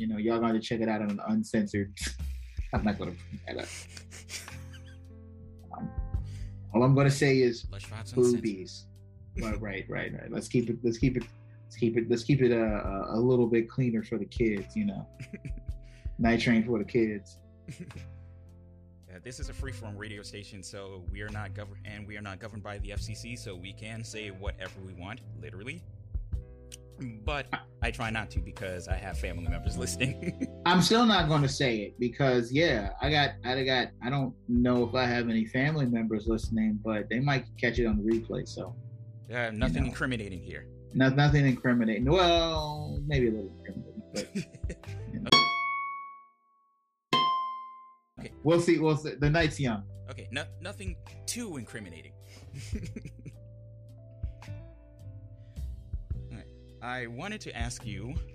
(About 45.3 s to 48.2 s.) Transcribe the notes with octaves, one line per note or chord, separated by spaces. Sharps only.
C#6
C6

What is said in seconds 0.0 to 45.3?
You know, y'all going to check it out on an uncensored. I'm not gonna put that up. Um, all I'm gonna say is Lush Vibes Uncensored. boobies. right, right, right, right. Let's keep it. Let's keep it. Let's keep it. Let's keep it a, a, a little bit cleaner for the kids. You know, night train for the kids. Uh, this is a freeform radio station, so we are not governed, and we are not governed by the FCC, so we can say whatever we want, literally. But I try not to because I have family members listening. I'm still not going to say it because yeah, I got, I got, I don't know if I have any family members listening, but they might catch it on the replay. So uh, nothing know. incriminating here. not, nothing incriminating. Well, maybe a little incriminating, but you know.